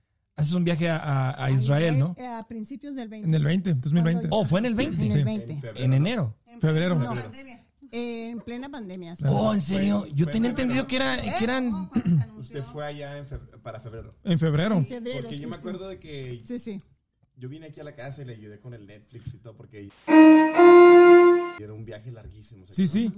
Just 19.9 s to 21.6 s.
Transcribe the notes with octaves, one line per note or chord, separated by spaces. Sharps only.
D#4
F4